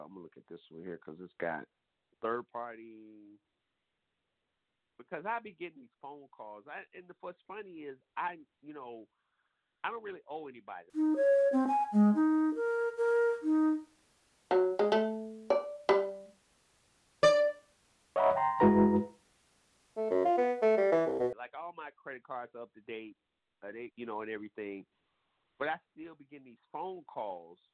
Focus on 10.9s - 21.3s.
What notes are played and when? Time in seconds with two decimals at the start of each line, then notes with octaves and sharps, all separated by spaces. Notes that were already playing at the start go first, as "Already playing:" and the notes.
10.95 D#4
11.16 C#5
11.53 C4
11.68 G#5
11.93 G#3
12.15 D#4
12.55 A#4
12.97 A#4
13.43 D#4
14.51 F#3
14.79 G#3
14.92 A3
15.50 D5
15.89 G3
17.23 D5
18.16 C#5 D#5 E5 F#5 A#5 B5
18.36 G5 A#5 C6
18.60 F#2 G#3 E4 F#4 B4 A#5
19.96 A3
20.10 F#2
20.25 F4
20.38 B3
20.62 A3
20.77 G3
20.92 E3
21.06 C2
21.20 B2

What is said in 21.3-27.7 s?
Like all my credit cards are up to date, uh, they, you know, and everything. But I still be getting these phone calls